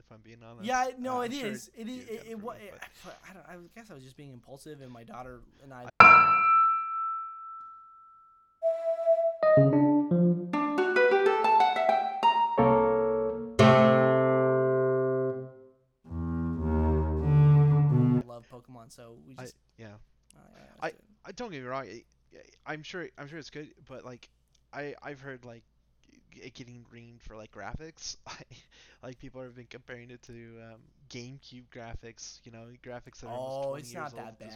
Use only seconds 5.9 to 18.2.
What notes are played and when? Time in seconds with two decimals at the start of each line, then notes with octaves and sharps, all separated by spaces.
6.00 E6 D7
8.63 E5
9.43 D#5
9.57 C#3
9.73 D4
10.11 F3
10.53 D4
10.78 F#4
10.96 B4
11.11 G4
11.26 A4
11.44 A5
11.60 F#5
11.76 E5
11.89 G5
12.23 A#5
12.58 C2 A#3 A4 A#4 C#5
13.59 C3 A3
16.08 E2
16.60 D#2
17.20 D3
17.91 B2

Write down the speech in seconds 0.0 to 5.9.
If I'm being honest. Yeah, no, Uh, it I'm sure is. It is. you'd It, get it, me, but I, don't, I guess I was just being impulsive, and my daughter and I, I-